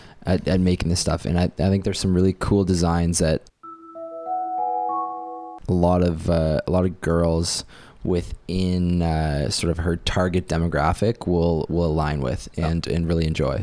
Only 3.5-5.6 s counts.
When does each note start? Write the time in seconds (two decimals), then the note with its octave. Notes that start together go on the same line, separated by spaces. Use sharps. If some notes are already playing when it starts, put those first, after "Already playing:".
3.63 E4 E6
3.79 E4
3.95 E4 E5
4.11 B4
4.26 E4 F#5
4.42 E4
4.58 B4 G#5
4.74 B4
4.89 E4 C#6
5.04 E4
5.20 B4
5.36 E4